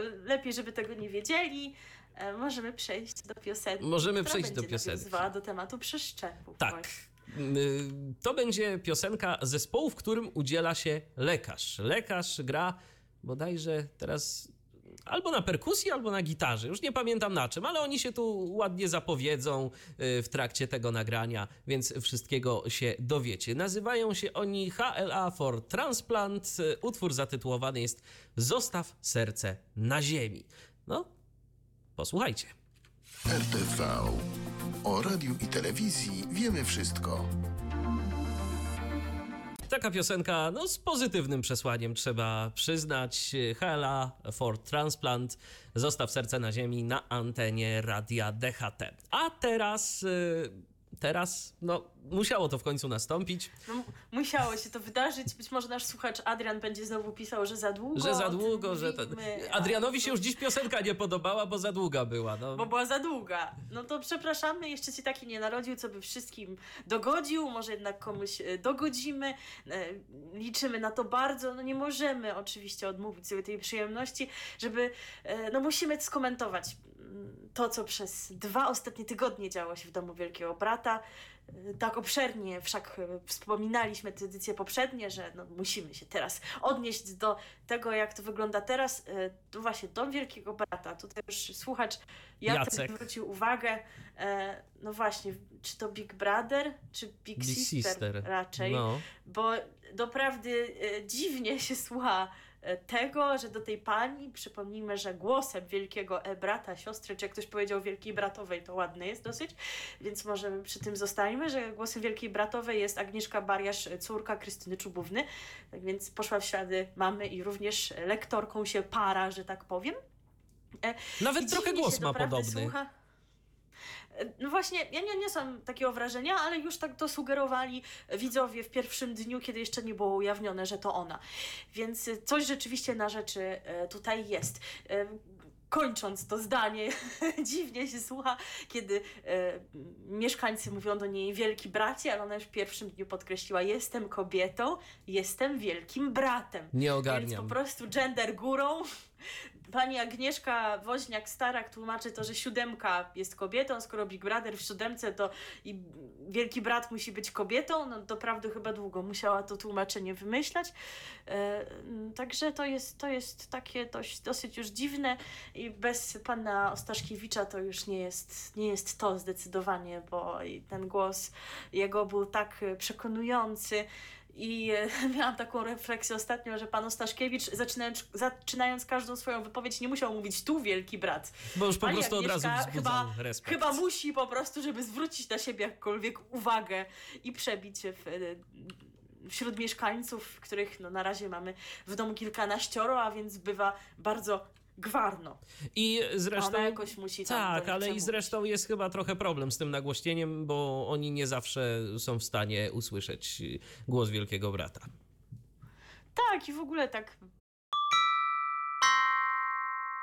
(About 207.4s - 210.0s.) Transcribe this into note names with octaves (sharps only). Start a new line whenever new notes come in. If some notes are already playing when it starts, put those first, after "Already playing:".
D6
E6 B6 D7
C6 C#6 E6 G6 A#6 C7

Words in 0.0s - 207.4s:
lepiej, żeby tego nie wiedzieli. E, Możemy przejść do piosenki. Możemy przejść do piosenki. do tematu przeszczepów. Tak. właśnie. Y, To będzie piosenka zespołu, w którym udziela się lekarz. Lekarz gra bodajże teraz albo na perkusji, albo na gitarze. Już nie pamiętam na czym, ale oni się tu ładnie zapowiedzą y, w trakcie tego nagrania, więc wszystkiego się dowiecie. Nazywają się oni HLA for Transplant. Y, Utwór zatytułowany jest Zostaw serce na ziemi. No, posłuchajcie. RTV. O radiu i telewizji wiemy wszystko. Taka piosenka no, z pozytywnym przesłaniem, trzeba przyznać. Hela for Transplant, Zostaw serce na ziemi na antenie radia DHT. A teraz, y, teraz, no, musiało to w końcu nastąpić, No, musiało się to wydarzyć. Być może nasz słuchacz Adrian będzie znowu pisał, że za długo. że za długo, że... A- Adrianowi się już dziś piosenka nie podobała, bo za długa była. No. Bo była za długa. No to przepraszamy, jeszcze się taki nie narodził, co by wszystkim dogodził. Może jednak komuś e, dogodzimy. E, Liczymy na to bardzo. No nie możemy oczywiście odmówić sobie tej przyjemności, żeby. e, No musimy skomentować to, co przez dwa ostatnie tygodnie działo się w domu Wielkiego Brata. Tak obszernie wszak wspominaliśmy te edycje poprzednie, że no, musimy się teraz odnieść do tego, jak to wygląda teraz. Tu właśnie Dom Wielkiego Brata. Tutaj już słuchacz Jacek, zwrócił uwagę, no właśnie, czy to Big Brother, czy Big, Big Sister, Sister, raczej, no. bo doprawdy dziwnie się słucha tego, że do tej pani, przypomnijmy, że głosem wielkiego e brata, siostry, czy jak ktoś powiedział wielkiej bratowej, to ładny jest dosyć, więc może przy tym zostańmy, że głosem wielkiej bratowej jest Agnieszka Bariasz, córka Krystyny Czubówny, tak więc poszła w ślady mamy i również lektorką się para, że tak powiem. E, Nawet trochę głos ma podobny. Słucha. No właśnie, ja nie odniosłam takiego wrażenia, ale już tak to sugerowali widzowie w pierwszym dniu, kiedy jeszcze nie było ujawnione, że to ona. Więc coś rzeczywiście na rzeczy e, tutaj jest e, kończąc to zdanie, dziwnie się słucha, kiedy e, mieszkańcy mówią do niej wielki bracie, ale ona już w pierwszym dniu podkreśliła, jestem kobietą, jestem wielkim bratem. Nie ogarniam. Więc po prostu gender górą Pani Agnieszka Woźniak-Starak tłumaczy to, że siódemka jest kobietą, skoro Big Brother w siódemce to i wielki brat musi być kobietą, no doprawdy chyba długo musiała to tłumaczenie wymyślać. E, także to jest, to jest takie dość, dosyć już dziwne i bez pana Ostaszkiewicza to już nie jest, nie jest to zdecydowanie, bo ten głos jego był tak przekonujący, i e, miałam taką refleksję ostatnio, że pan Ostaszkiewicz, zaczynając, zaczynając każdą swoją wypowiedź, nie musiał mówić tu wielki brat. Bo już po Pani prostu Agnieszka od razu chyba, respekt. chyba musi po prostu, żeby zwrócić na siebie jakkolwiek uwagę i przebić się w, e, wśród mieszkańców, których no, na razie mamy w domu kilkanaścioro, a więc bywa bardzo gwarno. I zresztą. Ona jakoś musi Tak, ale i zresztą jest chyba trochę problem z tym nagłośnieniem, bo oni nie zawsze są w stanie usłyszeć głos wielkiego brata. Tak, i w ogóle tak